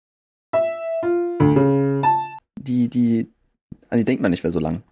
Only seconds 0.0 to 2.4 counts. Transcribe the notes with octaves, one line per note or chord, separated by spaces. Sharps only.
E5
F4
D2
C#3
A5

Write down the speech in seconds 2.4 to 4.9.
die, die, an die denkt man nicht mehr so lang.